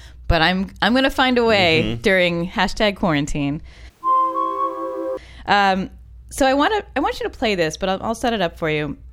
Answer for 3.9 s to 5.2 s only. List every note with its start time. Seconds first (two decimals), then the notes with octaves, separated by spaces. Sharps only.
4.02 E4 G4 C5 C6
4.33 C#6